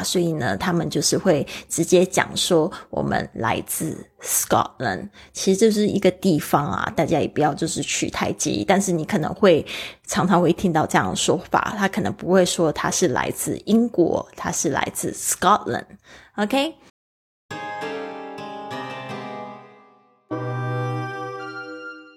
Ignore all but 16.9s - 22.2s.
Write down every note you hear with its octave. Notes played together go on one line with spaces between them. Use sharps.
D#4 G#4 C5 C#5
G3 C#4 A4 C#5 F5
G#3
C3 D5 D#5 B5
C4 A5
G#3 B3 G4
B2 D#4 G4 B4
F6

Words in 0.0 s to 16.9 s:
所以呢，他们就是会直接讲说我们来自 Scotland，其实就是一个地方啊。大家也不要就是取太介意，但是你可能会 常常会听到这样的说法，他可能不会说他是来自英国，他是来自 Scotland。OK，